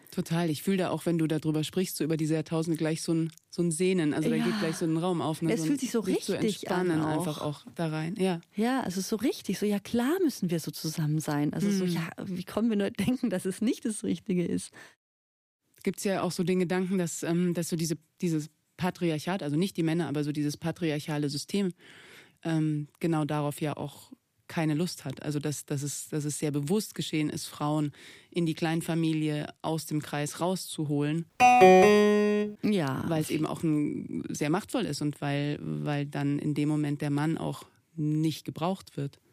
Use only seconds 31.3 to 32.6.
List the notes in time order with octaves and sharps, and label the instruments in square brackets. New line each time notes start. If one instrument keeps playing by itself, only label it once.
[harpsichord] B3
F#3
G#3